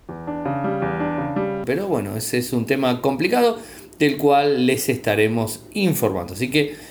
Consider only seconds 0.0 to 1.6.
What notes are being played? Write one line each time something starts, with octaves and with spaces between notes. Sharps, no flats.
E2
D4
C#3
G3
E2
D4
C#3
G3